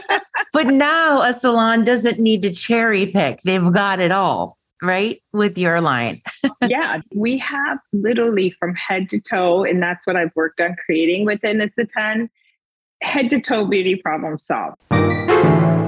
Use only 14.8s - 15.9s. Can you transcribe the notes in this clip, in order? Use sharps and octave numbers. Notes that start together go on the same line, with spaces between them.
G2 A#2 D#3 D6 A#6
B6
F4 F#4 G#4 A4 C5
A2 D3 E3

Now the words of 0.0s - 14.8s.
But now a salon doesn't need to cherry pick. They've got it all, right? With your line. yeah, we have literally from head to toe, and that's what I've worked on creating within It's a 10 head to toe beauty problem solved.